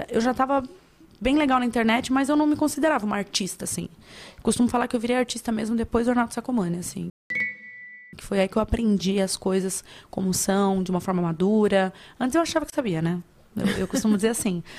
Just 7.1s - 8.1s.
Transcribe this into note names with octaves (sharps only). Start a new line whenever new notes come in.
B6
C#7
B6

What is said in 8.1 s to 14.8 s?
Que foi aí que eu aprendi as coisas como são, de uma forma madura. Antes eu achava que sabia, né? Eu, eu costumo dizer assim.